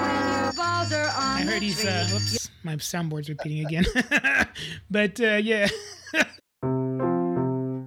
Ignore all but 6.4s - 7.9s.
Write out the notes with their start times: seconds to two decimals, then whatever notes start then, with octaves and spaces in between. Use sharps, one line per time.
6.63 C3
6.99 F3 C4
7.36 C3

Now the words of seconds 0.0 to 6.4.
balls are on I heard he's. tree, Uh, whoops, my soundboard's repeating again. but uh, yeah,